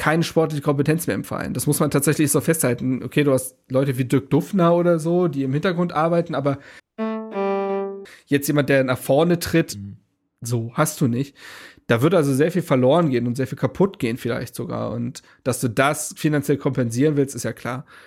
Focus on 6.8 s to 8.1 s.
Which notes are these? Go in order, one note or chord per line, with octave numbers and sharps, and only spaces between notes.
A3
G3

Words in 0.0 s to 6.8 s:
keine sportliche Kompetenz mehr im Verein. Das muss man tatsächlich so festhalten. Okay, du hast Leute wie Dirk Duffner oder so, die im Hintergrund arbeiten, aber